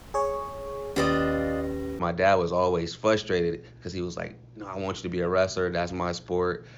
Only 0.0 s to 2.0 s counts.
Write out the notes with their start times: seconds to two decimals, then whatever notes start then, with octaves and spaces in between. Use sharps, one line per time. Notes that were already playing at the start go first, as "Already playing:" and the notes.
0.14 G#4 C#5
0.96 D#2 C#4 D4 F4 G4 B4 D#5 A#6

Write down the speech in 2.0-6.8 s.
my dad was always frustrated because he was like, no, I want you to be a wrestler. That's my sport.